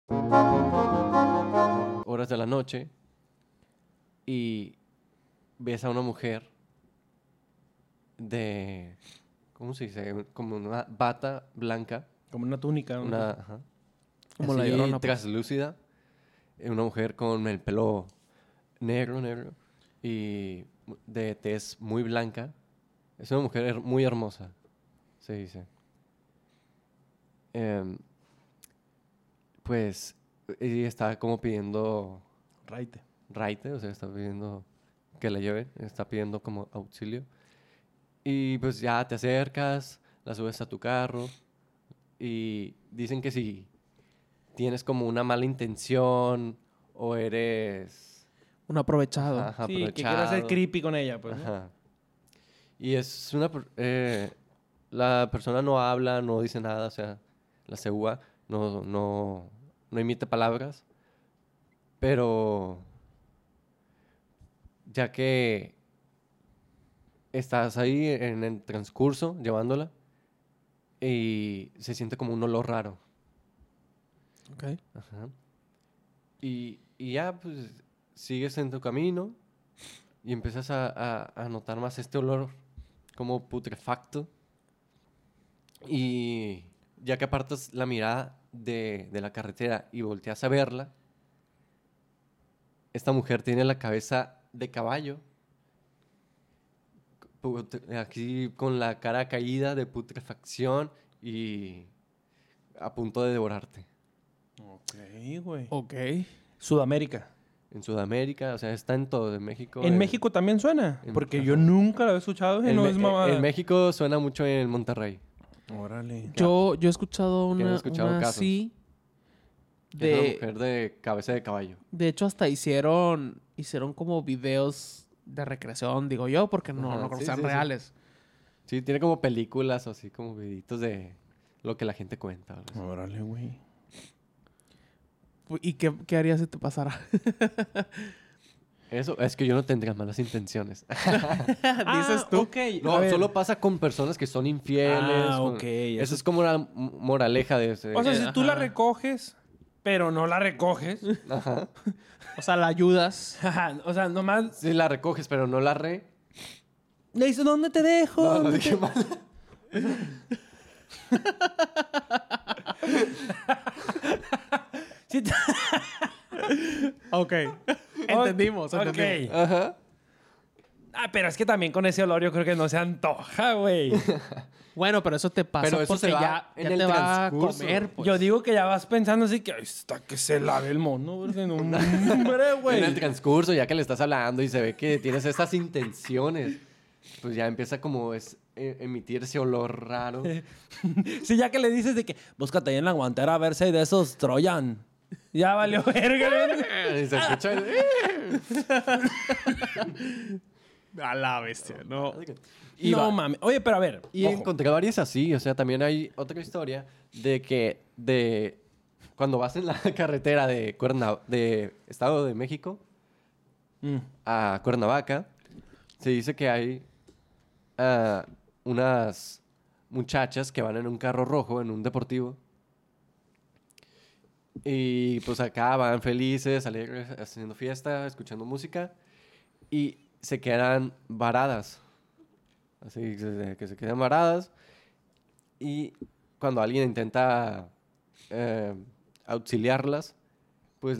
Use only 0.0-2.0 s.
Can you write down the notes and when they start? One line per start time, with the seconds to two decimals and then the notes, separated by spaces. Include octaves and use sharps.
0.10 A#2 C#3
0.31 G#3 C#4 F4
0.50 F2 C#3
0.71 F3 A#3
0.91 G#2 F3
1.12 C#4 F4
1.32 F3
1.52 G#3 F4
1.72 A#2